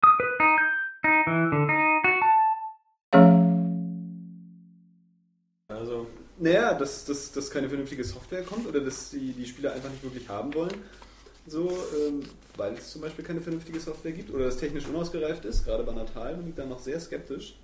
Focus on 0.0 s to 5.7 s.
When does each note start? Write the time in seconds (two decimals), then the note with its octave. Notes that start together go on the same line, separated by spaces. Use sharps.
0.04 D#6
0.20 B4
0.40 D#4
0.58 G6
1.04 D#4
1.27 E3
1.52 D3
1.69 D#4
2.04 F#4
2.22 A5
3.13 F3 A3 C#4 G#4 C#5 F5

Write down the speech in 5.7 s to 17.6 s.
Also, Naja, dass, dass, dass keine vernünftige Software kommt oder dass die, die Spieler einfach nicht wirklich haben wollen. So, ähm, weil es zum Beispiel keine vernünftige Software gibt oder das technisch unausgereift ist. Gerade bei Natal bin ich da noch sehr skeptisch.